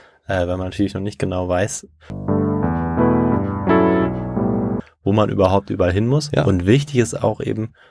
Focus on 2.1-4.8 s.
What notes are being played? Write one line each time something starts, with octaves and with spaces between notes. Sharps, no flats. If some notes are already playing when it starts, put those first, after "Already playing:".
Already playing: G1
G2 D3 A3
E2
B2 A3 E4 B4
G2
F#3 C#4 E4 A4
B1
A2 G3 B3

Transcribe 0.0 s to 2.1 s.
äh, weil man natürlich noch nicht genau weiß,